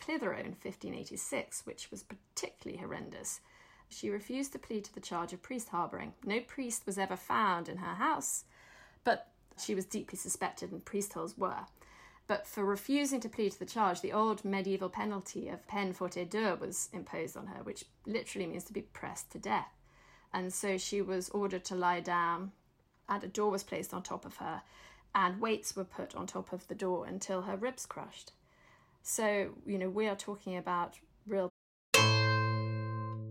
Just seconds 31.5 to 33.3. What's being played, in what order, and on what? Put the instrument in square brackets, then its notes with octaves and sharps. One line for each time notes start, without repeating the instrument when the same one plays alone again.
[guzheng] A2 C#5 [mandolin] C5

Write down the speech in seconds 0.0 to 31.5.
Clitheroe in 1586, which was particularly horrendous. She refused to plead to the charge of priest harbouring. No priest was ever found in her house, but she was deeply suspected, and priest holes were. But for refusing to plead to the charge, the old medieval penalty of peine forte deux was imposed on her, which literally means to be pressed to death. And so she was ordered to lie down, and a door was placed on top of her, and weights were put on top of the door until her ribs crushed. So, you know, we are talking about real